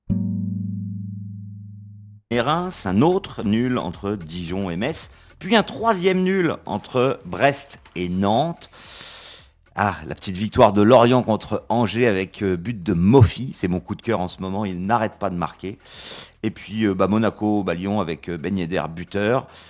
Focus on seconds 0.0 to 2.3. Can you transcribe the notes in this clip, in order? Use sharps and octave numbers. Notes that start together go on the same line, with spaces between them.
G#2 F#3 G#3 A#3